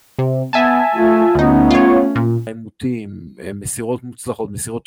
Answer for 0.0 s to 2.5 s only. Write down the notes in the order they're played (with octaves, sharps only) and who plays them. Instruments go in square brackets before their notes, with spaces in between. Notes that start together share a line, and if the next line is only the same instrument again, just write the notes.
[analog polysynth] C3
[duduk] B3 [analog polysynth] E5 G#5 A5
[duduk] A3 [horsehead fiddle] F4
[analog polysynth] D2 D#4 [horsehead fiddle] A3 C#4 [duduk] B3
[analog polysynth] F4 C#5
A#2